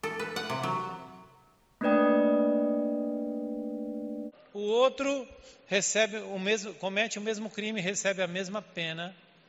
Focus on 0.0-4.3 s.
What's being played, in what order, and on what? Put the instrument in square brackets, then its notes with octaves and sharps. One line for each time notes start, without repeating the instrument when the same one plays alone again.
[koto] A4
B4
F#5
C3
F#3
[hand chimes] A3 A#3 D4 B4 D5 G5